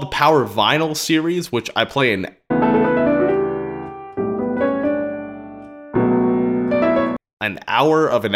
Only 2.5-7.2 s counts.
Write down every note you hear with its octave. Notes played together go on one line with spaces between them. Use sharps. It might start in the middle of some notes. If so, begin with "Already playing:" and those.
Already playing: D2 C#3 E3 B3
A3 A4
A4
B3 B4
E5
D4 D5
F#4
G4
B1 A2 G3 G4
B3 B4
B4
C#4 C#5
D4 D5
C#2 B2 F#3 A3
D5
E4 E5
C#5